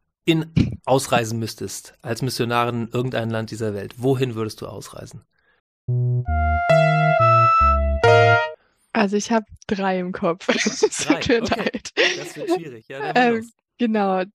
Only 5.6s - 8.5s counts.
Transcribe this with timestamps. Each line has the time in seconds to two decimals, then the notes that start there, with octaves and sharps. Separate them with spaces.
5.88 B2
6.28 D#2 F5
6.70 D#3 E5
7.19 A#2 E6
7.61 C#2
8.04 A2 A#4 D#5 F5